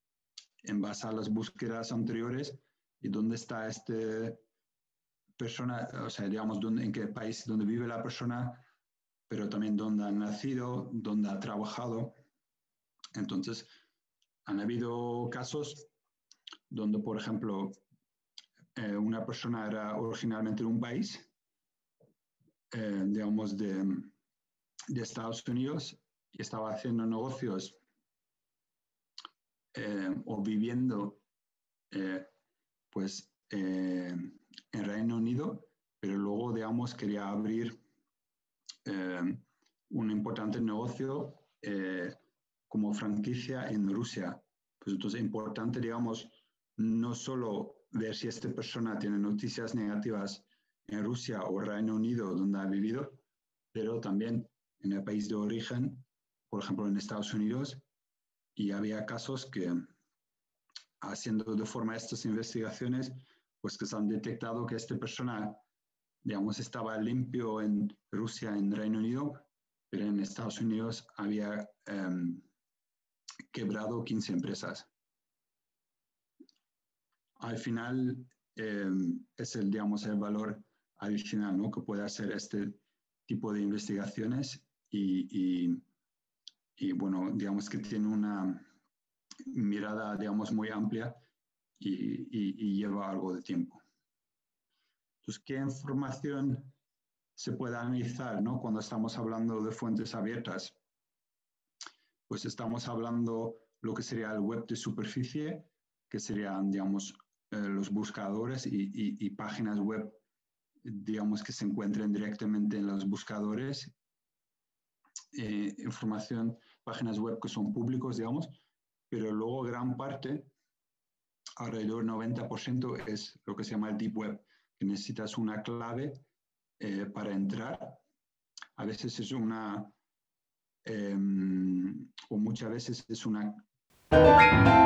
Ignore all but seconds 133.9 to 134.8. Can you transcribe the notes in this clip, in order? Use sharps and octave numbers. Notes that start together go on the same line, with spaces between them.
E1 D#3 C4 D#4 B4 G6
B3 D4 B4 D5 A5
F6 G#6 A#6 C7 D7 D#7
F#2 A2
C4 E4 F5 G5 A5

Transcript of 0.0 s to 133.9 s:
en base a las búsquedas anteriores y dónde está este persona, o sea, digamos, dónde, en qué país donde vive la persona, pero también dónde ha nacido, dónde ha trabajado. Entonces, han habido casos donde, por ejemplo, eh, una persona era originalmente de un país, eh, digamos, de, Estados Unidos, y estaba haciendo negocios eh, o viviendo, pues, en Reino Unido, pero luego, digamos, quería abrir un importante negocio como franquicia en Rusia. Pues entonces es importante, digamos, no solo ver si esta persona tiene noticias negativas en Rusia o Reino Unido donde ha vivido, pero también en el país de origen, por ejemplo en Estados Unidos, y había casos que haciendo de forma estas investigaciones, pues que se han detectado que esta persona, digamos, estaba limpio en Rusia, en Reino Unido, pero en Estados Unidos había em, quebrado 15 empresas. Al final em, es el, digamos, el valor adicional ¿no? que puede hacer este tipo de investigaciones y, y, bueno, digamos que tiene una mirada, digamos, muy amplia y, y, lleva algo de tiempo. Entonces, ¿qué información se puede analizar ¿no? cuando estamos hablando de fuentes abiertas? Pues estamos hablando lo que sería el web de superficie, que serían, digamos, eh, los buscadores y, páginas web, digamos, que se encuentren directamente en los buscadores. Eh, información, páginas web que son públicos, digamos, pero luego gran parte, alrededor del 90%, es lo que se llama el Deep Web, que necesitas una clave eh, para entrar. A veces es una, em, o muchas veces es una,